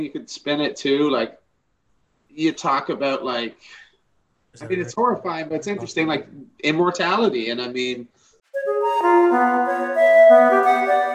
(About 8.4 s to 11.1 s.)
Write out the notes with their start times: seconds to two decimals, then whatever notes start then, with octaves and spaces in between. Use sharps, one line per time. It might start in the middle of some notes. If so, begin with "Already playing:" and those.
8.54 C#5
8.66 G#4
8.82 A#5
9.02 F4
9.31 B3
9.66 C#5
9.95 E5
10.29 B3
10.51 G4
10.64 F#5
10.87 D5